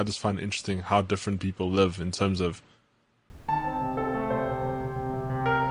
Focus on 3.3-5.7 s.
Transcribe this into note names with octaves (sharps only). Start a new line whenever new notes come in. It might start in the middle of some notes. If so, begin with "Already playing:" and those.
D#3 A5
C4
C3
C4 A4
A3
C3 C5
C3
C3
C3
C3
C3
C3
A#4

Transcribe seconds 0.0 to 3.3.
just find it interesting how different people live in terms of